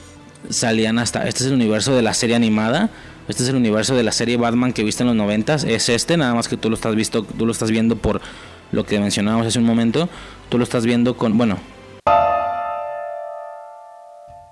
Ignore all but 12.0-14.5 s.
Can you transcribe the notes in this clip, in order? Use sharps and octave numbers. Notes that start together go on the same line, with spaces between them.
D5 E5 F5 A5 D#6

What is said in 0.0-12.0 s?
Salían hasta, este es el universo de la serie animada, este es el universo de la serie Batman que viste en los 90, es este, nada más que tú lo estás visto, tú lo estás viendo por lo que mencionábamos hace un momento, tú lo estás viendo con, bueno,